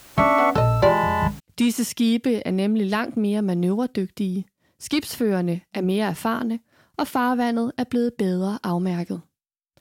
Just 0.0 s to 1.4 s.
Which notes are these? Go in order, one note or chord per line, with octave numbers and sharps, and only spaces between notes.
A3 C#4 D4 E5 C#6
B3
A#1 A4 D#5 E6
E3 G#3 F4 G4 D5 A5 B5
F1
D3 C#4